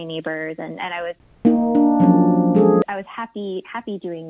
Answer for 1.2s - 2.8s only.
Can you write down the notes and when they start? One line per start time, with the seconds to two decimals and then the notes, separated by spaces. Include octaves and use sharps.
1.45 A#3 D#4
1.75 D4
2.00 F3 F#3 C#4
2.55 G#3 G#4 A4